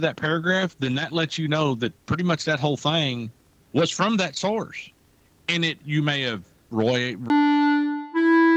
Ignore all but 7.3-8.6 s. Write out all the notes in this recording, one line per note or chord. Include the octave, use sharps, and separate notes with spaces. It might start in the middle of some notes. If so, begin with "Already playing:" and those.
Already playing: D4
E4